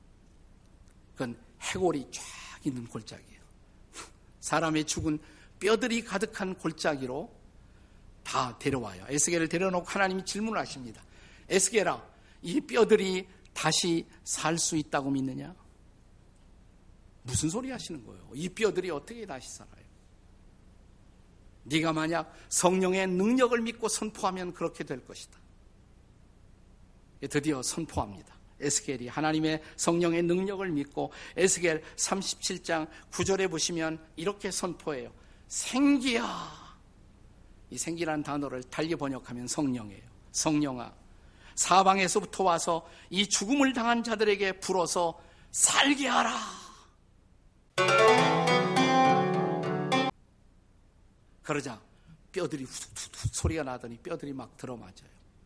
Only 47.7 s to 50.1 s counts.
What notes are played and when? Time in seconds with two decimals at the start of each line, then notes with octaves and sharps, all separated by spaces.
47.78 F#3
47.88 G3
47.98 A3
48.08 B3
48.18 E2 C4
48.47 D3 F#3 B3
48.76 E2 C4
49.05 D3 F#3
49.34 E2
49.63 D3 F#3
49.92 C4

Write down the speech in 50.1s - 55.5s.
그러자 뼈들이 후둑후둑 소리가 나더니 뼈들이 막 들어맞아요.